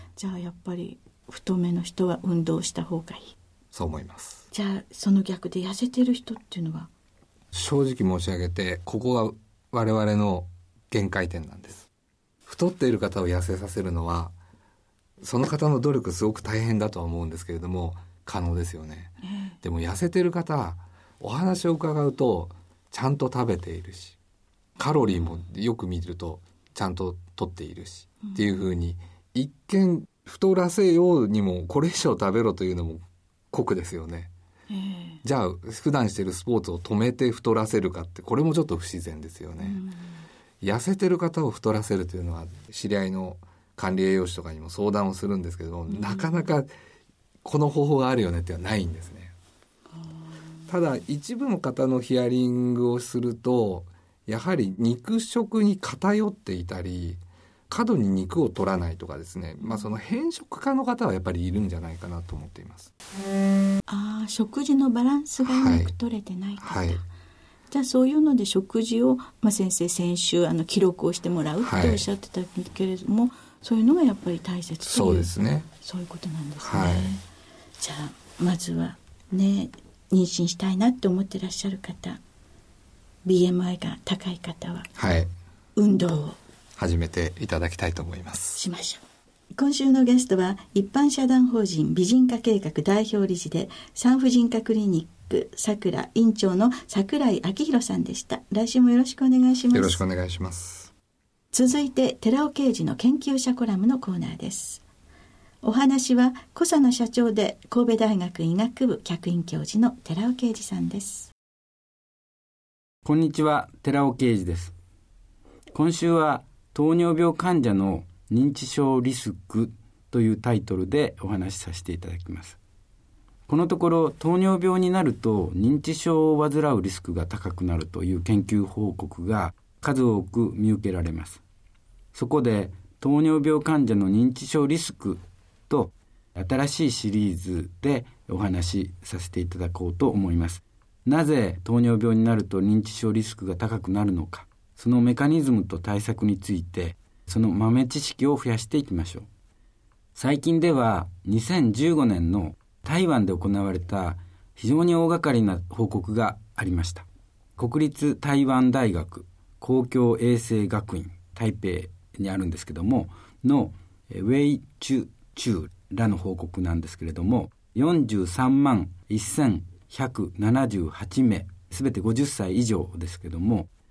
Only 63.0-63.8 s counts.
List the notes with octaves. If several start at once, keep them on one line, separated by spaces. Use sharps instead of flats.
G3